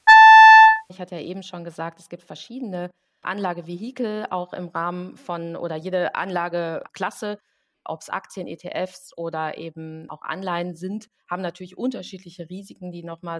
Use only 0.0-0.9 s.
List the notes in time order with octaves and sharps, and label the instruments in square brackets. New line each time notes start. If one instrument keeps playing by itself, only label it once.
[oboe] A5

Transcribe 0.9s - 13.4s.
Ich hatte ja eben schon gesagt, es gibt verschiedene Anlagevehikel auch im Rahmen von oder jede Anlageklasse ob es Aktien, ETFs oder eben auch Anleihen sind, haben natürlich unterschiedliche Risiken, die nochmal